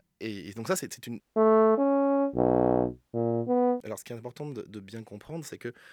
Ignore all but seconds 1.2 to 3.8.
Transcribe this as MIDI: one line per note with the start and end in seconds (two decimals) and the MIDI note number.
1.37 1.73 57
1.78 2.27 61
2.35 2.86 35
3.14 3.41 46
3.48 3.74 59